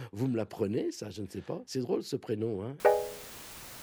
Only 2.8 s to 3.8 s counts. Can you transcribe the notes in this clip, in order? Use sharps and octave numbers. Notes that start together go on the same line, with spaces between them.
G#4 B4 D5 D#5 G5 G#5